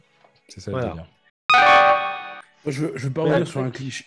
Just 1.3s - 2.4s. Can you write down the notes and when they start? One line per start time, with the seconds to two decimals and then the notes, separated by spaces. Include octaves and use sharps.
1.50 D#6
1.54 F#5
1.58 G5
1.62 D5
1.66 C#6